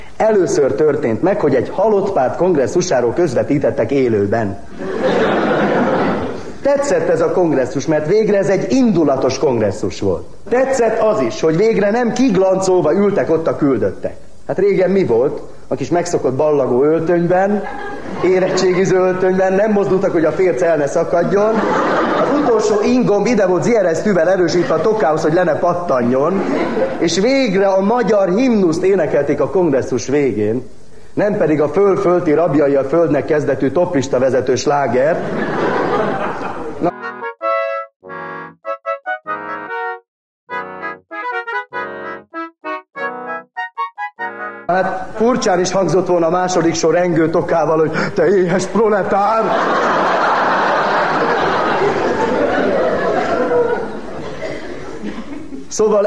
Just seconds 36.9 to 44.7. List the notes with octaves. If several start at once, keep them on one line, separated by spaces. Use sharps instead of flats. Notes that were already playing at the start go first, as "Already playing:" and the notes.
Already playing: B2 G#3 B3
F#4 A#4
A#4 C#5
C#5 E5
F#2 E3 A#3 C#4
C#5 E5
C#5 E5
D#5 F#5
G#2 E3 A#3 D#4 B4 D#5
C#5 E5
F#4 A#4
F#2 D#3 F#3 B3 G#4 B4
E4 G#4
E4 G#4
B4
F#4 A#4
A#4
G#4 B4
F#2 C#3 G#3 D#4 G#4 B4
E4
E4
D#4 F#4
D#3 F#3 B3 A#4 C#5
E5 G#5
F#5 A#5
A#5 C#6
G#5 B5
A#2 G#3 C#4 F#5 A#5
D#5 F#5